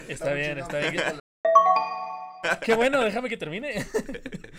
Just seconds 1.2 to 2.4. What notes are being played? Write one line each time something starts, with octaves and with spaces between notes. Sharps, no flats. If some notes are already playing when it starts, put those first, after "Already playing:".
E5
C#6
F#5
A5